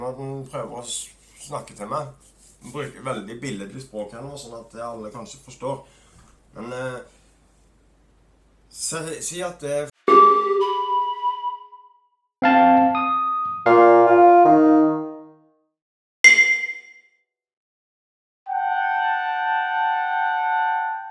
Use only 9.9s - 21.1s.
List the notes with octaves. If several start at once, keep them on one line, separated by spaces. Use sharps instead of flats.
G4 G#4
B5
C4 F5 A5
D#6
A#2 F5
F4
D#3
C7
F#5 G5 A5